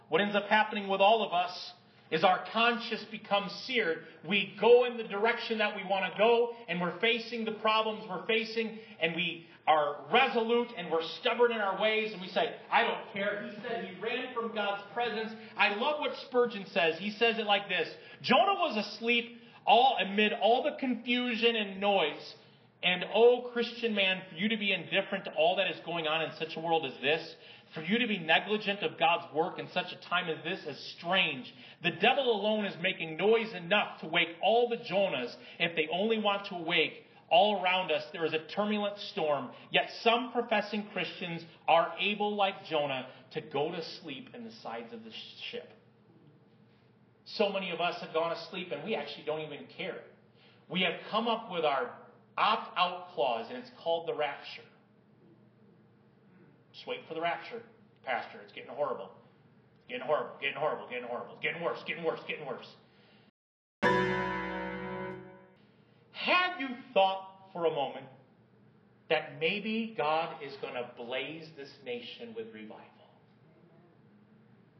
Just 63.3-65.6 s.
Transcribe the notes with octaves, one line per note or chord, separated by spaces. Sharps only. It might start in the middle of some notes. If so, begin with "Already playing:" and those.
C2 F#3 B4 B5 G#6 A6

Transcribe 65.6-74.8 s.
Have you thought for a moment that maybe God is going to blaze this nation with revival?